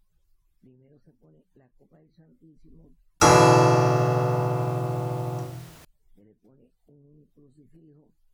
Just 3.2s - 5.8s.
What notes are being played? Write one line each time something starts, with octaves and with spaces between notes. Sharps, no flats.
A1 B2 D3 E4 G#5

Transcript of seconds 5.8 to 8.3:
se le pone un crucifijo,